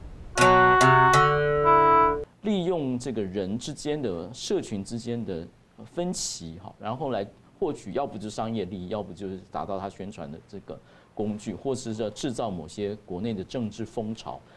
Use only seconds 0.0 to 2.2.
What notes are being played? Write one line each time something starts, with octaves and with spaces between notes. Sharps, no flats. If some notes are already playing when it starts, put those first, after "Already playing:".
B2 F#3 F#4
C3
D3
E4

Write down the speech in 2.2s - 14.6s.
利用这个人之间的社群之间的分歧哈，然后来获取，要不就是商业利益，要不就是达到他宣传的这个工具，或者是制造某些国内的政治风潮。